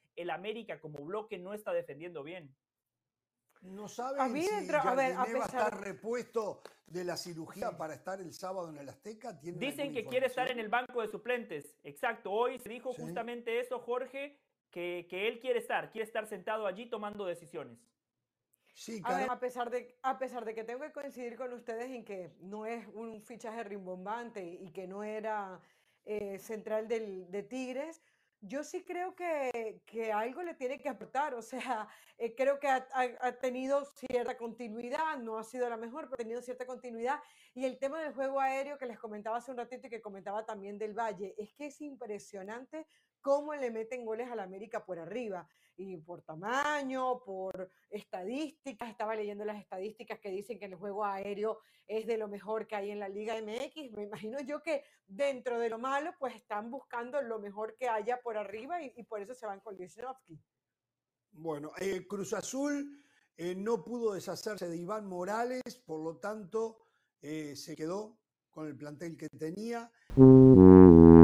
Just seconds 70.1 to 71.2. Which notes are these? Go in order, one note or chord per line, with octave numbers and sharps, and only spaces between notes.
C3
F#2
E2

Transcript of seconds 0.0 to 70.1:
El América como bloque no está defendiendo bien. No saben si a, ver, a va a estar repuesto de la cirugía para estar el sábado en el Azteca. Dicen que quiere estar en el banco de suplentes. Exacto. Hoy se dijo justamente eso, Jorge, que, que él quiere estar, quiere estar sentado allí tomando decisiones. Sí, a, ver, a, pesar de, a pesar de que tengo que coincidir con ustedes en que no es un fichaje rimbombante y que no era eh, central del, de Tigres, yo sí creo que, que, algo le tiene que aportar, o sea, eh, creo que ha, ha, tenido cierta continuidad, no ha sido la mejor, pero ha tenido cierta continuidad. Y el tema del juego aéreo que les comentaba hace un ratito y que comentaba también del Valle, es que es impresionante cómo le meten goles al América por arriba y por tamaño, por estadísticas. Estaba leyendo las estadísticas que dicen que el juego aéreo es de lo mejor que hay en la Liga MX. Me imagino yo que dentro de lo malo, pues están buscando lo mejor que haya por arriba y, por eso se van con Lichnowsky. Bueno, eh, Cruz Azul eh, no pudo deshacerse de Iván Morales, por lo tanto eh, se quedó con el plantel que tenía